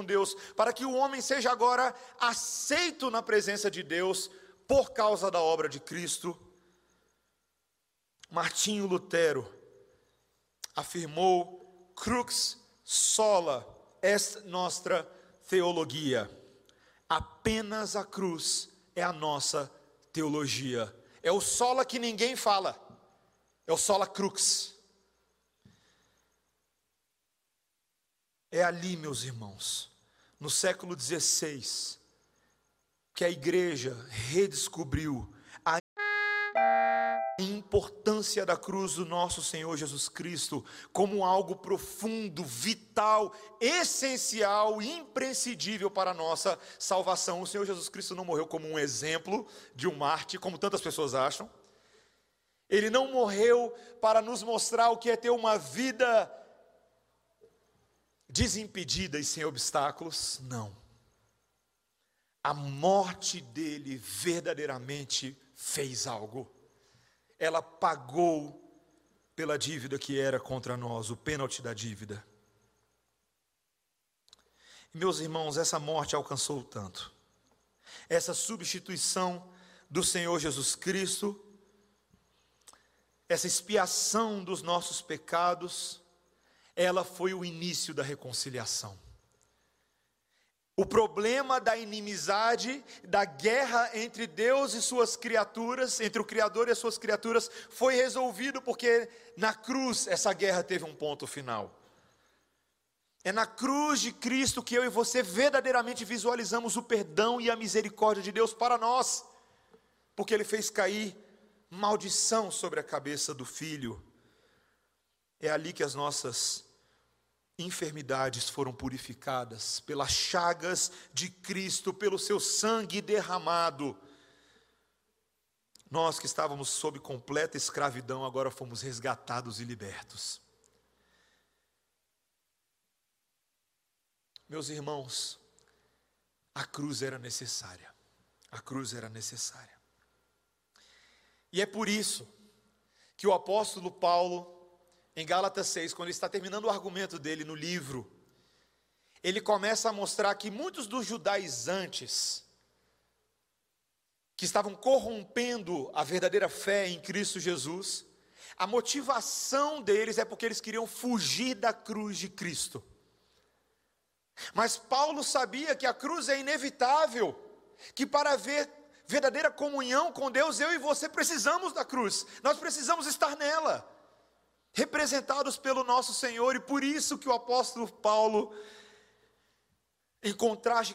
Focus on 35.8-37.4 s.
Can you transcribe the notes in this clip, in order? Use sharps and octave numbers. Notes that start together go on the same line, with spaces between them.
G#4
A#3 E5 G5